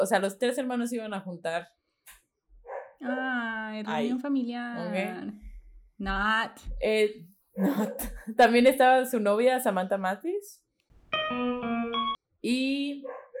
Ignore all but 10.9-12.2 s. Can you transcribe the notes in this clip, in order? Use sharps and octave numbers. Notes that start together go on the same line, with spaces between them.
D#5
B3
A#3
C#6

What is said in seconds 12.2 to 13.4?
Y